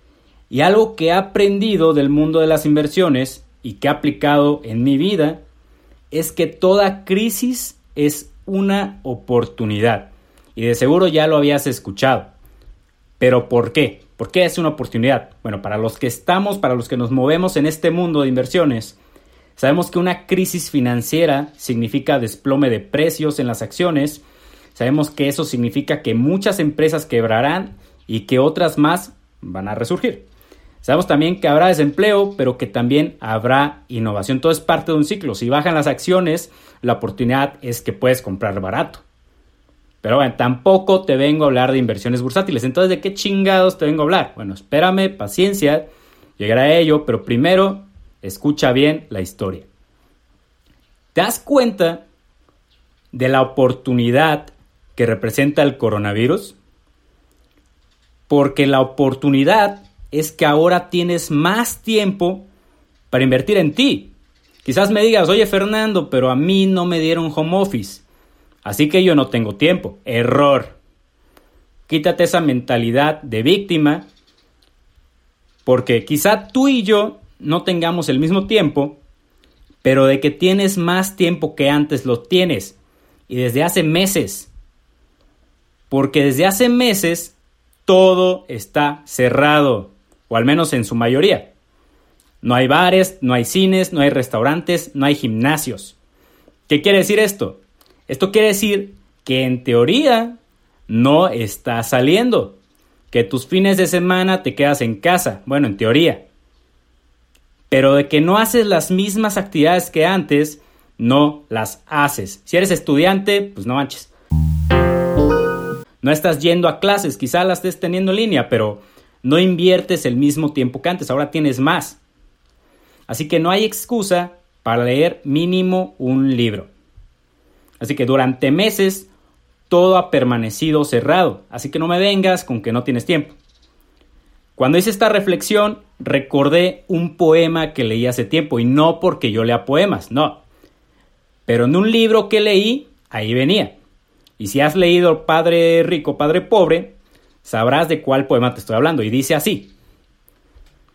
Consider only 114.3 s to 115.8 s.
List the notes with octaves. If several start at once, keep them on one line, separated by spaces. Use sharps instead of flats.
D#2
C3 F3 C4
G#1 D4 A4
A#4 D#6 F#6